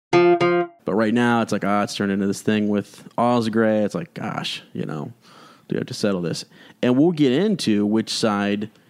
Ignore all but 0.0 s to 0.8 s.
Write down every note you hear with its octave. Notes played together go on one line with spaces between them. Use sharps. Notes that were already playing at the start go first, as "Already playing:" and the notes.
F3
F3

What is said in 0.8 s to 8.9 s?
But right now it's like ah, it's turned into this thing with Osgrey. It's like gosh, you know, do we have to settle this? And we'll get into which side